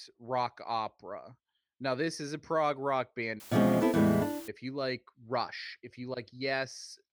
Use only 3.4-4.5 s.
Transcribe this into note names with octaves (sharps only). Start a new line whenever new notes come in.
B2 E3 F3 G#3 C4 C#4
B3 C4 E4 A4
E2 A2 E3 F3 G3 G#3
D4